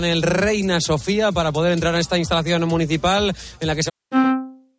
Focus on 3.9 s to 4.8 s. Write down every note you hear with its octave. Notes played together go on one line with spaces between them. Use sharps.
C4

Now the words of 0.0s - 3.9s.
en el Reina Sofía para poder entrar a esta instalación municipal en la que se